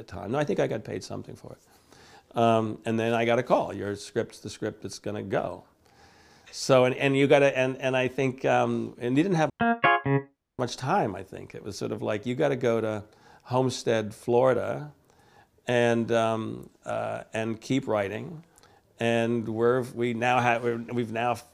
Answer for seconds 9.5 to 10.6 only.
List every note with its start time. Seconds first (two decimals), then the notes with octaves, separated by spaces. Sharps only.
9.61 A#3
9.84 F4 G#4 C#5
10.06 C#3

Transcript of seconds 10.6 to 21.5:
much time, I think. It was sort of like, you got to go to Homestead, Florida, and, um, uh, and keep writing. And we're, we now have, we've now